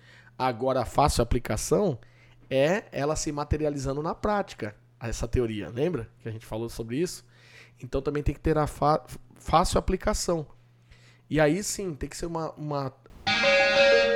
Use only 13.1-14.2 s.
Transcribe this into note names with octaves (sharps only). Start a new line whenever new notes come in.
G#3 G5
A#3
G#3 C#5
G5
A#3 C#5
A#4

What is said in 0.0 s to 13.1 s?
Agora, fácil aplicação é ela se materializando na prática, essa teoria. Lembra que a gente falou sobre isso? Então também tem que ter a fácil aplicação. E aí sim, tem que ser uma, uma